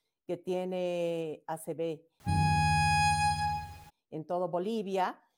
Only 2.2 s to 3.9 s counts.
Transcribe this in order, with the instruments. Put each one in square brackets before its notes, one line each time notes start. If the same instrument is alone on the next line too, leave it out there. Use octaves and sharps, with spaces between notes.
[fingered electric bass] F#1 D#2 [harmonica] G#5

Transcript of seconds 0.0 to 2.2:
que tiene ACB